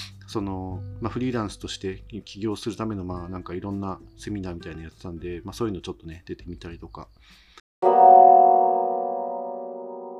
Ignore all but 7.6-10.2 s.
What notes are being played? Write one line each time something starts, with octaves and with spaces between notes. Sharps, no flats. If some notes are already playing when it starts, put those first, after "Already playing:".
F#3 G3 A#3 B3